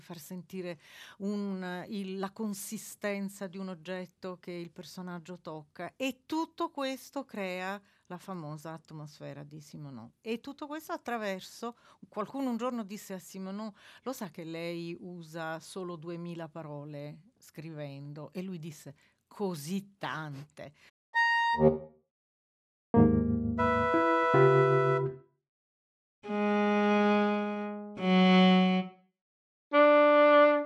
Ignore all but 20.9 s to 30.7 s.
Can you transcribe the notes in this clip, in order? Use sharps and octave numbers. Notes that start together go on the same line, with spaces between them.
A#5
D#2
D#2 G#2 A#3
B4 E5
E4
C#3 F4 G4
G#3
F#3
D4